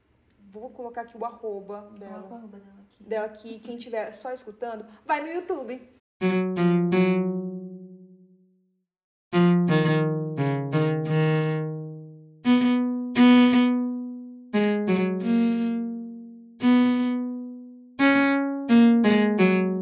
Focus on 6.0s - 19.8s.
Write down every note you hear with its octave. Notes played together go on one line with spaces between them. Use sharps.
F#3
F3
F#3
F3
D#3
C#3
D#3
D#3
B3
B3
G#3
F#3
A#3
B3
C#4
A#3
G#3
F#3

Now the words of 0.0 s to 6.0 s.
vou colocar aqui o arroba Coloca o dela. arroba dela aqui. Dela aqui, quem estiver só escutando, vai no YouTube.